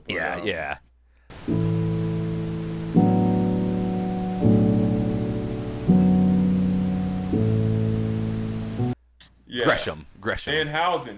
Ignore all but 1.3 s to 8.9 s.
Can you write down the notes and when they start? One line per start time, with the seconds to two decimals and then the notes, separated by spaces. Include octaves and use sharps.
1.48 A2 E3 A3 E4
2.94 A2 F#3 B3 D4
4.40 B1 A2 F#3 A3 D4
5.87 F#2 D3 F#3 B3
7.32 A1 A2 A3
8.78 B2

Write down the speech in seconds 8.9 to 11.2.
yeah. Gresham Gresham Danhausen.